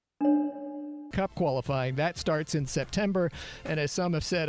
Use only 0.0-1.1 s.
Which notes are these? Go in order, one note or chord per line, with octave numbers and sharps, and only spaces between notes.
D4 C#5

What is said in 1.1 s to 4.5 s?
Cup qualifying that starts in September and as some have said